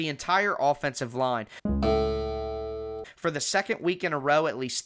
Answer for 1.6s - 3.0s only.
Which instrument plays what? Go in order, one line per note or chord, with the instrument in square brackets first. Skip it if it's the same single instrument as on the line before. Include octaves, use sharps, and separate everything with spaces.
[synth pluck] C#2 G#3
[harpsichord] A2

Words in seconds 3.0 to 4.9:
For the second week in a row, at least